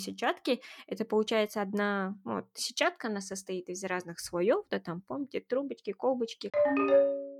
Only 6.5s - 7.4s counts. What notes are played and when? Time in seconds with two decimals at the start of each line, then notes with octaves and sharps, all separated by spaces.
6.54 D5
6.65 C#4
6.77 G4
6.88 C#5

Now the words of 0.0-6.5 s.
сетчатки. Это получается одна ну, вот, сетчатка, она состоит из разных слоев, да, там, помните, трубочки, колбочки,